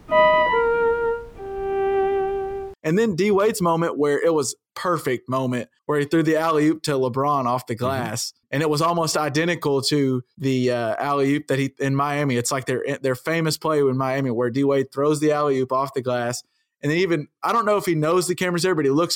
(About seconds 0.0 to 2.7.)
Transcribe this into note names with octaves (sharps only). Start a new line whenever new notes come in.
D#5 B5
A#4
G4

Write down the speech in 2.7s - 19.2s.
And then D Wade's moment where it was perfect moment where he threw the alley oop to LeBron off the mm-hmm. glass, mm-hmm. and it was almost identical to the uh, alley oop that he in Miami. It's like their their famous play in Miami where D Wade throws the alley oop off the glass and then even I don't know if he knows the camera's there, but he looks